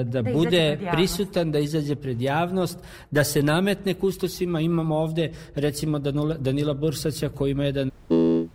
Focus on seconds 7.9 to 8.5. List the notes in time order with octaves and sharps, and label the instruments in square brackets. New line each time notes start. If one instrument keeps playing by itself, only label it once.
[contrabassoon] E2